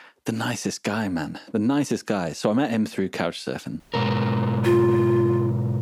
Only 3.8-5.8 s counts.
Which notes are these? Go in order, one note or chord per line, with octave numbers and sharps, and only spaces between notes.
G#2 B2 A#4
F4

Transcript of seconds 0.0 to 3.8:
the nicest guy, man. The nicest guy. So I met him through couch surfing.